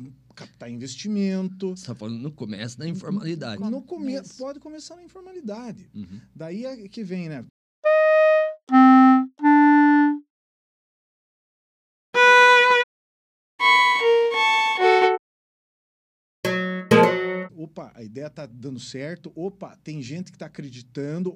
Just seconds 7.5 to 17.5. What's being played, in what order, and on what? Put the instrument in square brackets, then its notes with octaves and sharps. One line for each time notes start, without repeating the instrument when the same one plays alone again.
[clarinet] D#5
C4
D4
[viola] B4
[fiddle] B5 C#6
A#4
A5 C#6
F#4 A4
[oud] F#3
F3 G#3 A#3
F#3